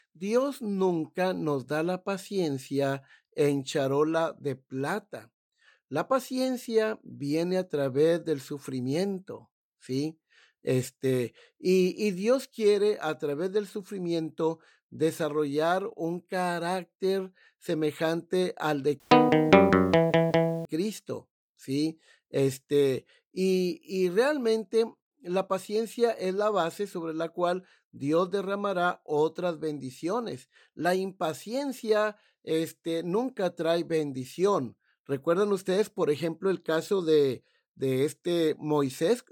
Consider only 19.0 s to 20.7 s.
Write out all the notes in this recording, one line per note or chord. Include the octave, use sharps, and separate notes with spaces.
D#3 B3
D#3
F#2 G3
F#2
E3
E3
E3